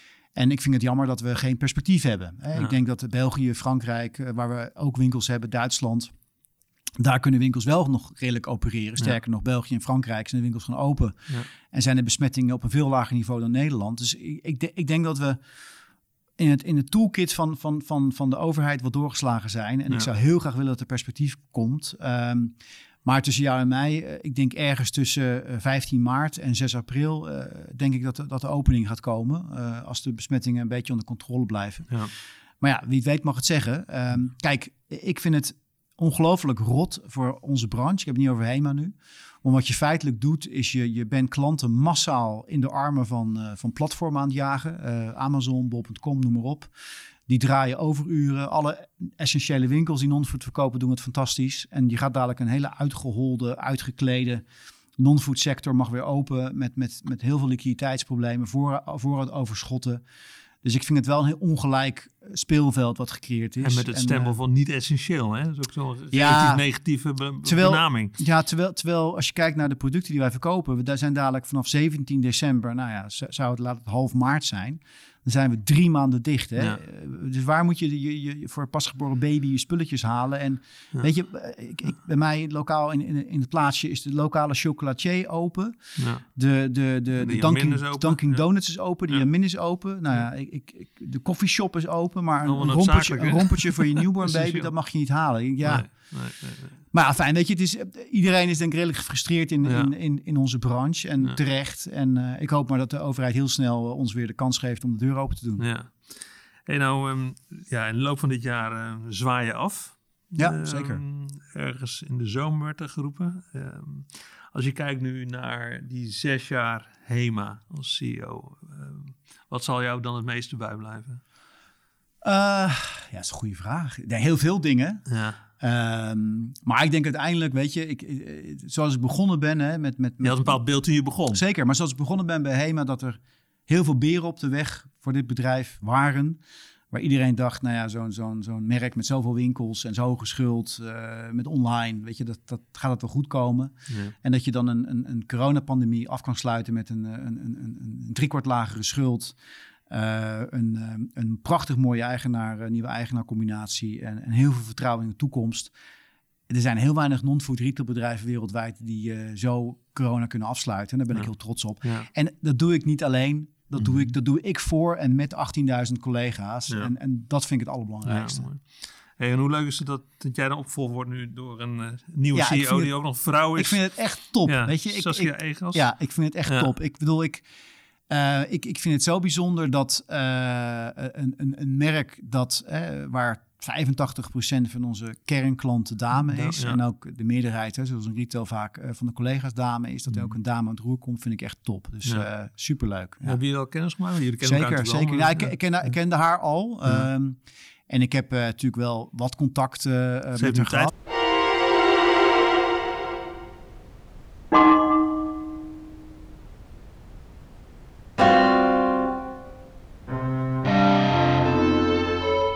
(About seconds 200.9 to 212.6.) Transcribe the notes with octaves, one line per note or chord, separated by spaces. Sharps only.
E4 F4 G4 A#4 C5 F#5
D4 D#4 D#5 F#5 C6 D6
G3 C4 F4 F#4
C3
C3 G3 D4 D#5 F5 A5
F2
B3 D#4 A4
C#5 B5 E6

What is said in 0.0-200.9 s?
en ik vind het jammer dat we geen perspectief hebben. Hè. Ja. Ik denk dat België, Frankrijk, waar we ook winkels hebben, Duitsland, daar kunnen winkels wel nog redelijk opereren. Sterker ja. nog, België en Frankrijk zijn de winkels gewoon open. Ja. En zijn de besmettingen op een veel lager niveau dan Nederland. Dus ik, ik, ik denk dat we in het, in het toolkit van, van, van, van de overheid wat doorgeslagen zijn. En ja. ik zou heel graag willen dat er perspectief komt. Um, maar tussen jou en mij, ik denk ergens tussen 15 maart en 6 april, uh, denk ik dat de, dat de opening gaat komen. Uh, als de besmettingen een beetje onder controle blijven. Ja. Maar ja, wie het weet mag het zeggen. Um, kijk, ik vind het ongelooflijk rot voor onze branche. Ik heb het niet over HEMA nu. Want wat je feitelijk doet, is je, je bent klanten massaal in de armen van, uh, van platformen aan het jagen. Uh, Amazon, bol.com, noem maar op. Die draaien overuren. Alle essentiële winkels die non-food verkopen doen het fantastisch. En je gaat dadelijk een hele uitgeholde, uitgeklede non-food sector mag weer open met, met, met heel veel liquiditeitsproblemen, voor, voorraad overschotten. Dus ik vind het wel een heel ongelijk speelveld wat gecreëerd is. En met het stempel uh, van niet essentieel, hè? Dat is ook zo'n ja, negatieve be terwijl, benaming. Ja, terwijl, terwijl als je kijkt naar de producten die wij verkopen, we, daar zijn dadelijk vanaf 17 december, nou ja, zou het laat het half maart zijn, dan zijn we drie maanden dicht. Hè? Ja. Dus waar moet je, je, je voor pasgeboren baby je spulletjes halen? En ja. weet je, ik, ik, bij mij lokaal in, in, in, het plaatsje is de lokale chocolatier open. Ja. De, de, de, de, Dunkin', Dunkin Donuts is open, de Jamin is open. Nou ja, ik, ik, de coffeeshop is open, maar een, een rompertje, een rompertje voor je newborn baby, dat mag je niet halen. Ja. Nee. Nee, nee, maar fijn, weet je, het is, iedereen is denk ik redelijk gefrustreerd in, in, in, in, onze branche en terecht. En uh, ik hoop maar dat de overheid heel snel uh, ons weer de kans geeft om de deur open te doen. Ja. Hey, nou, um, ja, in de loop van dit jaar uh, zwaai je af. Ja, um, zeker. Ergens in de zomer werd er geroepen. Als je kijkt nu naar die zes jaar HEMA als CEO, wat zal jou dan het meeste bijblijven? Uh, ja, dat is een goede vraag. Ja, heel veel dingen. Ja. Um, maar ik denk uiteindelijk, weet je, ik, zoals ik begonnen ben hè, met, met. Je had een bepaald beeld toen je begon. Zeker, maar zoals ik begonnen ben bij HEMA, dat er heel veel beren op de weg voor dit bedrijf waren. Waar iedereen dacht, nou ja, zo'n zo'n zo'n merk met zoveel winkels en zo hoge schuld, uh, met online, weet je, dat, dat gaat het wel goed komen. Ja. En dat je dan een, een, een coronapandemie af kan sluiten met een, een, een, een, een driekwart lagere schuld. Uh, een, een prachtig mooie eigenaar, nieuwe eigenaarcombinatie en, en heel veel vertrouwen in de toekomst. Er zijn heel weinig non-food retailbedrijven wereldwijd die uh, zo corona kunnen afsluiten. En daar ben ik heel trots op. Ja. En dat doe ik niet alleen. Dat, doe ik, dat doe ik voor en met 18.000 collega's. Ja. En, en dat vind ik het allerbelangrijkste. Hey, en hoe leuk is het dat, dat jij dan opgevolgd wordt nu door een uh, nieuwe CEO die ook nog vrouw is? Ik vind het echt top. weet je, ik, Saskia ik, Ja, ik vind het echt top. Ik bedoel, ik uh, ik, ik vind het zo bijzonder dat uh, een, een, een merk dat, uh, waar 85% van onze kernklanten dame is. Ja. En ook de meerderheid, hè, zoals een retail vaak van de collega's dame is. Dat er mm. ook een dame aan het roer komt, vind ik echt top. Dus ja. superleuk. Ja. Hebben jullie al kennis gemaakt? Jullie kennen zeker, zeker. Ja, ik, ik, ken, ik kende haar al. Um, en ik heb uh, natuurlijk wel wat contact uh, ze met haar gehad.